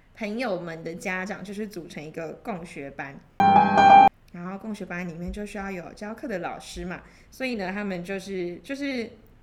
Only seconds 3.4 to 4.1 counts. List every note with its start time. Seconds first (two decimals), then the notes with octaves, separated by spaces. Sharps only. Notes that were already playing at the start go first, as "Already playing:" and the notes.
Already playing: G2 E3 G#3 G5
3.56 G#5
3.78 G5
3.90 G5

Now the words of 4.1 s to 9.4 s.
然后共学班里面就需要有教课的老师嘛，所以呢，他们就是就是